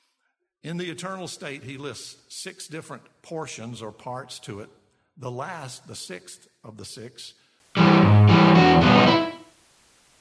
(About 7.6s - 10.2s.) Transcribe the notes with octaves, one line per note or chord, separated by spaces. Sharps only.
E3 G3
G#2
E3 G3
E2 F#4
B2 G3 B3
D#4
E4